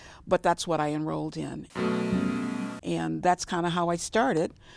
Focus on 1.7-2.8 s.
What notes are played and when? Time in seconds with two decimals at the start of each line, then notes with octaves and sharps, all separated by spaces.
1.75 F#2 B2 A3
2.12 G3 B3 C#4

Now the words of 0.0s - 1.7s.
But that's what I enrolled in.